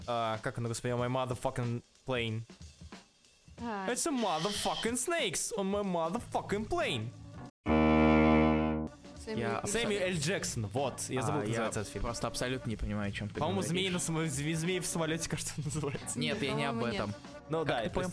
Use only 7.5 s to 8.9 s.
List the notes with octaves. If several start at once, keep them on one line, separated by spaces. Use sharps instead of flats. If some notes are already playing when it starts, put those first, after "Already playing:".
D#2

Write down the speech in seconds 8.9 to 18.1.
Я. Сэмми Эль Джексон, вот, я забыл, А, как называется этот фильм. просто абсолютно не понимаю, о чем ты По-моему, змеи, на зме- змеи в самолете, кажется, называется. Нет, я не об нет. этом. Ну Как да, я понял, прости.